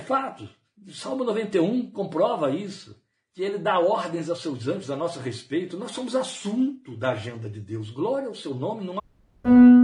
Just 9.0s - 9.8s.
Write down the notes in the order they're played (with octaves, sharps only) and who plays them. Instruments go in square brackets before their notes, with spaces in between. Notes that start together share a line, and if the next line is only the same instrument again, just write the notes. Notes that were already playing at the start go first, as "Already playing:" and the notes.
[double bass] B3